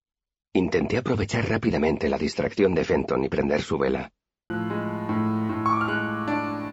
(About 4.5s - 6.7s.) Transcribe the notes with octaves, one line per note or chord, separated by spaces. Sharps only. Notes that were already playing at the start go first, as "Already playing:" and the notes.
Already playing: A2 F3 F#6
G#3
A2
A2
C#6
D6
F6
G#3 F#6
D4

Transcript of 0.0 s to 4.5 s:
Intenté aprovechar rápidamente la distracción de Fenton y prender su vela.